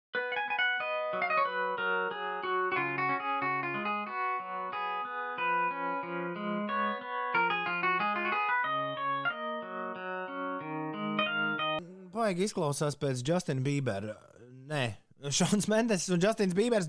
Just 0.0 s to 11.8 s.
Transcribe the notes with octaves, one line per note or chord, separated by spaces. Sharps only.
B3 B4
F#5
G#5
B3 G#5
F#5
B3 D#5
F#3
F5
D#5
C#5
F#3 B4
F#3 A#4
F#3 G#4
F#3 F#4
F#4
C#3 F4
F#4
C#4
G#4
C#3 F#4
F4
G#3
G#4
B3 F#4
F#3
B3 G#4
B3
F3 B4
C#4
F3
G#3
B3 C#5
B3
F3 A#4
G#4
F3 F4
F#4
G#3 G#4
F4
F#4
B3 G#4
B4
C#3 D#5
C#3 C#5
F5
A#3 D#5
F#3
F#3
C#4
D#3
G#3
D#5
D#3 F5
D#3 D#5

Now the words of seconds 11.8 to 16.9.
baigi izklausās pēc Justina Bībera. Nē, Šons Mendes un Justins Bībers.